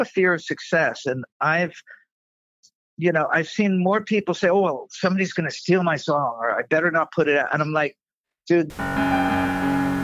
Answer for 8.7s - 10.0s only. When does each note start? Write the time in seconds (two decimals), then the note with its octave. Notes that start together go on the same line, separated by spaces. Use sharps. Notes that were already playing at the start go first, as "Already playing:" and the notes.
8.79 F#1
8.96 F#2
9.12 F#1 G5
9.30 F#2
9.45 F#2
9.62 C#3